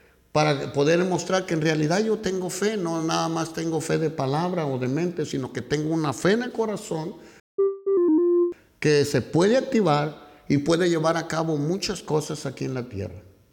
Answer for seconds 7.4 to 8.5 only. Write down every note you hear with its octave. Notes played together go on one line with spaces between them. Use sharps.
G4
G4
F4
D#4
F4